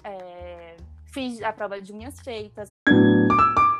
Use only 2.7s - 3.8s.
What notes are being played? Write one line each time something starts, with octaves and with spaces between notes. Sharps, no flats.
A2 F#3 B3 D4 G#6
D6
E6
D6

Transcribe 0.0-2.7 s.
É Fiz a prova de unhas feitas,